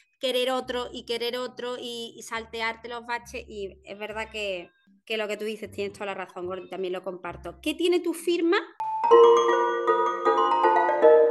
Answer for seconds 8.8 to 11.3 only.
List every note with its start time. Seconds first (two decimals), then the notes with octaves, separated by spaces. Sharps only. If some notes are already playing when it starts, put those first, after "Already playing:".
Already playing: A5
9.04 A#5
9.11 F4 A#4 C6
9.24 D6
9.37 D6
9.48 F4 C5 D6
9.87 F4 A4 C5 D#6
10.06 D6
10.25 D4 F4 A4 C5 D#6
10.38 C6
10.51 A#5
10.64 F4 A4 C5 A5
10.76 F5
10.89 D5
11.02 D#4 A#4 D#5